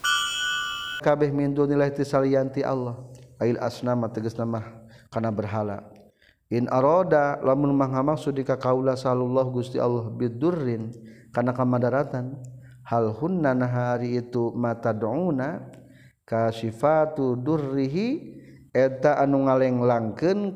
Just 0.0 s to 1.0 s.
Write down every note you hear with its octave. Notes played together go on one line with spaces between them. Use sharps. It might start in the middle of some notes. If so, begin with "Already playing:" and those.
D6 F6 F#6 F#7 G7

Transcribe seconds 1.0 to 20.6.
kabeh min dunillahi tisalianti Allah? Ail asnama tegas mah kana berhala. In aroda lamun mangamaksud di kaula sallallahu Gusti Allah bidurrin kana kamadaratan hal hunna hari itu mata douna kasifatu durrihi eta anu ngalenglangkeun